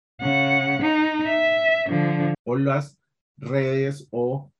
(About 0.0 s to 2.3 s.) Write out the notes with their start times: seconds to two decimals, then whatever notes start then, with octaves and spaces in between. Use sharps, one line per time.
0.21 C#3 F#5
0.82 D#4
1.27 E5
1.89 D3 F3